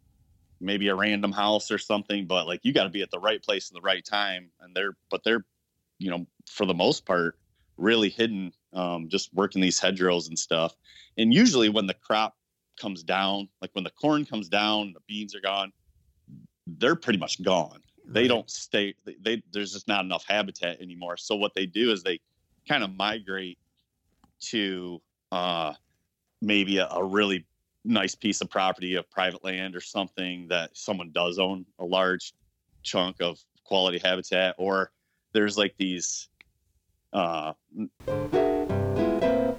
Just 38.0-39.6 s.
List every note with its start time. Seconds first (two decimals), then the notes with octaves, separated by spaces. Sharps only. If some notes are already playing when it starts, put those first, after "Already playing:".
38.08 G#2 D3 C5
38.32 D4 E4 F#4 G#4 A#4 E5
38.69 G2 C3 G3
38.96 G#3 B3 E4 F4
39.22 A2 A#3 C4 B4 C5 E5